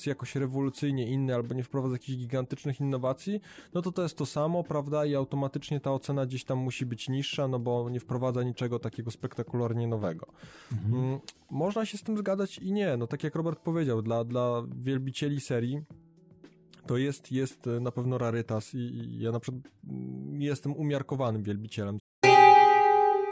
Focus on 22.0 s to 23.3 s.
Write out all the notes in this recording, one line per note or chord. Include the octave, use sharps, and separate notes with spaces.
G4 G#4